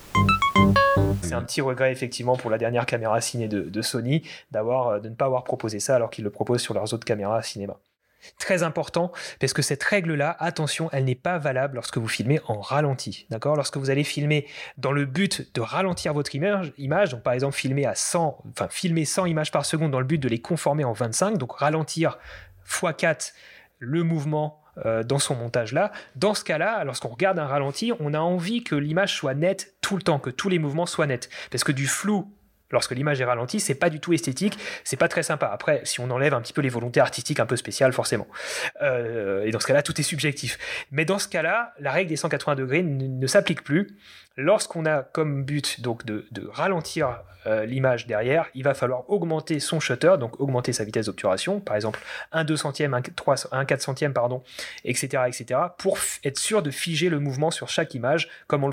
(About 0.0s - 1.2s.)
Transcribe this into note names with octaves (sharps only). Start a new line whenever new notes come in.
G#1 G2 G3 C6
E6
C#6
G#1 G2 G3 C6
C#5
G#1 G2 G3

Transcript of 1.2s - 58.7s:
c'est un petit regret effectivement pour la dernière caméra ciné de, de Sony d'avoir euh, de ne pas avoir proposé ça alors qu'ils le proposent sur leurs autres caméras cinéma. Très important, parce que cette règle-là, attention, elle n'est pas valable lorsque vous filmez en ralenti. D'accord? Lorsque vous allez filmer dans le but de ralentir votre image, donc par exemple filmer à 100, enfin filmer 100 images par seconde dans le but de les conformer en 25, donc ralentir x4 le mouvement euh, dans son montage là. Dans ce cas-là, lorsqu'on regarde un ralenti, on a envie que l'image soit nette tout le temps, que tous les mouvements soient nets. Parce que du flou lorsque l'image est ralentie, c'est pas du tout esthétique, c'est pas très sympa. Après, si on enlève un petit peu les volontés artistiques un peu spéciales, forcément. Euh, et dans ce cas-là, tout est subjectif. Mais dans ce cas-là, la règle des 180 degrés ne s'applique plus. Lorsqu'on a comme but donc de, ralentir euh, l'image derrière, il va falloir augmenter son shutter, donc augmenter sa vitesse d'obturation, par exemple 1 2 centième, 1, 3, 1 4 centième, pardon, etc., etc., pour être sûr de figer le mouvement sur chaque image, comme on le